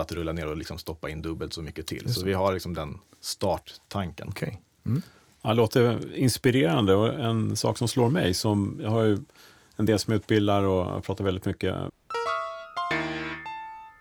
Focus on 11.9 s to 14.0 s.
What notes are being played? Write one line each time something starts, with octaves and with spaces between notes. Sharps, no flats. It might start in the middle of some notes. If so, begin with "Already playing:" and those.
A#4 E6
E5 C#6 D#6 F6
F5 C6
D#2 D#3 E4 A6 C7 C#7
A5